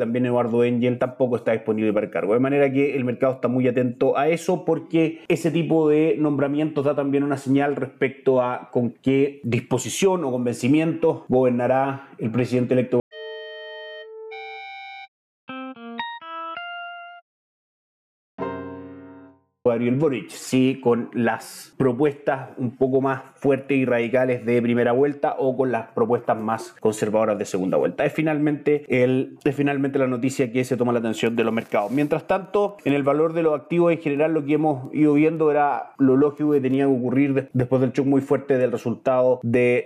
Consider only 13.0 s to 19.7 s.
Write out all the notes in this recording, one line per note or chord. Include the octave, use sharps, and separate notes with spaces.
A4 D#5
F#5 G5
C4
A#3
A#5
E4
F5
F#2 C3 A#4 C5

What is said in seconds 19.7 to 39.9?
Gabriel Boric. Si con las propuestas un poco más fuertes y radicales de primera vuelta o con las propuestas más conservadoras de segunda vuelta. Es finalmente, el, es finalmente la noticia que se toma la atención de los mercados. Mientras tanto, en el valor de los activos en general, lo que hemos ido viendo era lo lógico que tenía que ocurrir después del shock muy fuerte del resultado de